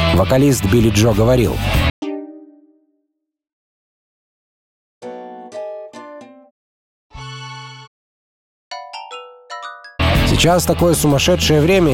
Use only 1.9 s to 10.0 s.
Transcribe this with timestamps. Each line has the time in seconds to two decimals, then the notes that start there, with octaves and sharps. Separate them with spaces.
2.02 D4 D#4 G4
5.02 D#3 F#3 A#3 B3 A4 C#5
5.52 G4 A4 D#5 F5 G#5
5.93 D4 F4 D5
6.21 C4
7.14 C3 A4 C#6 F#6
8.71 D5 F5 F#5 B5
8.93 G5 A5 A#5 D7 F7 G7
9.11 B4 E6 D#7 F7
9.50 D5 F5 B5 E6 A#6
9.63 D6 D#6 F#6
9.84 G#6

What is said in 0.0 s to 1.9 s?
Вокалист Билли Джо говорил,